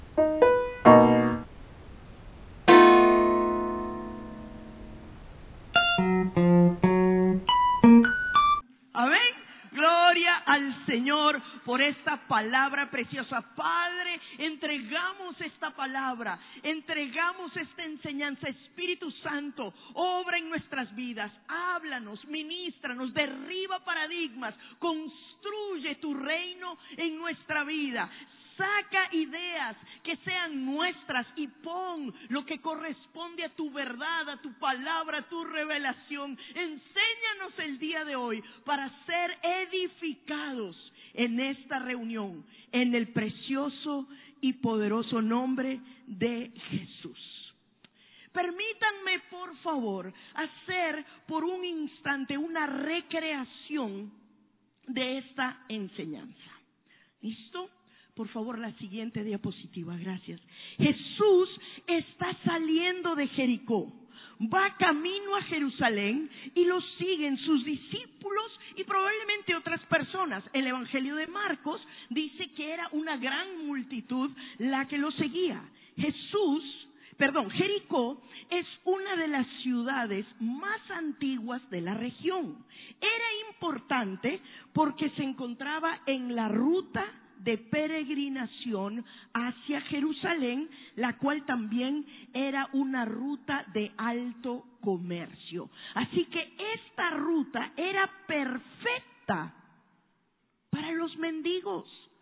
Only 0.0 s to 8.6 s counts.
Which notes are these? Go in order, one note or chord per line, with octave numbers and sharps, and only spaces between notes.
D#4
B4
B2 A#3 D#4 C#6
A3 B3 D#4 F4
F5
F#3
F3
F#3
B5
A#3
F#6
D6